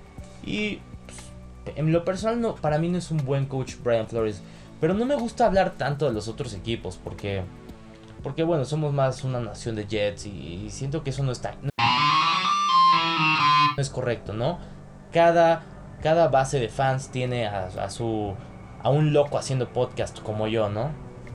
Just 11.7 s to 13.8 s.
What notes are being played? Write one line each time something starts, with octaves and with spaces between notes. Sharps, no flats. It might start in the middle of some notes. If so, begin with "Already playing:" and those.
A#2
B2
D3
D#3
E3
F#3
G3
F3
E3
D#3
C#3
D3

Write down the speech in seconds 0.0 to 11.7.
Y pues, en lo personal, no, para mí no es un buen coach Brian Flores, pero no me gusta hablar tanto de los otros equipos porque. Porque bueno, somos más una nación de Jets y, siento que eso no, está, no